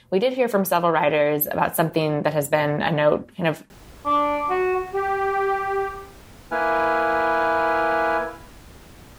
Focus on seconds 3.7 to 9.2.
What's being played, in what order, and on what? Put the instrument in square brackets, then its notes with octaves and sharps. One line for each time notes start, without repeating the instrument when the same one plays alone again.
[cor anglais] D4
F#4
[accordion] G4
[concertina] A#3 E4 B4 G#5 F6